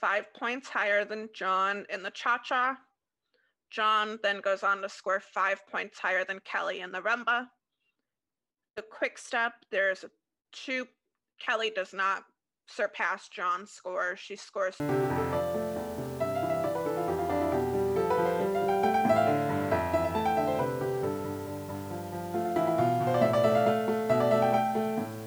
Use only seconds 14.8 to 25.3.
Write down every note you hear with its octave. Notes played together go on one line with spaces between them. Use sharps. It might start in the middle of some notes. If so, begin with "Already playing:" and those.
Already playing: D3
C3 G4
G4
F2
A4
F3 D5
A3
E2
C3
G2 E5
F5
E3
E5
E3 D5
B4
E3 A4
F4
F2 G4
F4
F2 D4
E4
B2 G4
G3
F3 A4
B4
F3
C5
G3
F5
G3
G5
A3 G5
G5
A2 E5
F5
D3
G2
F2 E5
E3 E5
E5
A3 A5
G5
D3 E5
C5
C3 B4
C3 G4
G2 A4
G2
D3
G2
F3
F3
A3 F4
F4
E3 E4
E4
B2 F4
B2
C5
D5
A2 E5
D5
A3 E5
F5
A3 F5
A3
B2 E5
D5
A3 E5
G5
A3 G5
A3
A2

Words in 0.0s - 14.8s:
five points higher than John in the cha cha. John then goes on to score five points higher than Kelly in the rumba. The quick step, there's two, Kelly does not surpass John's score. She scores